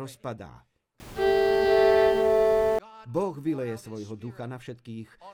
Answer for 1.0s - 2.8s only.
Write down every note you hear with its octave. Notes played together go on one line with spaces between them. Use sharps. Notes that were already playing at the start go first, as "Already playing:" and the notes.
A3 G4
A3
A3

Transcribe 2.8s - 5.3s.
Boh vyleje svojho ducha na všetkých,